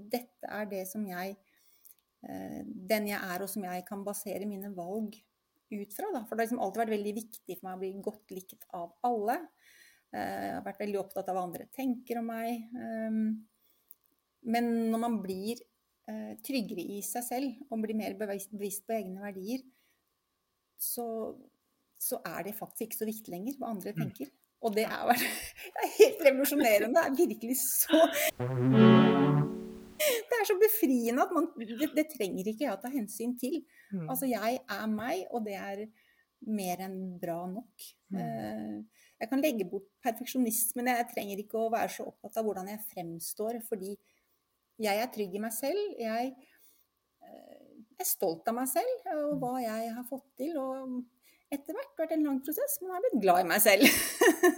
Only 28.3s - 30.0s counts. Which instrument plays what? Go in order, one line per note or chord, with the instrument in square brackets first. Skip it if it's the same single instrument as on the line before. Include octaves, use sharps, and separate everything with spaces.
[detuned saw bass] B2
C3
B2
C3
[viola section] F#3 A3 C#4
[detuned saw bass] D3
C#3
D3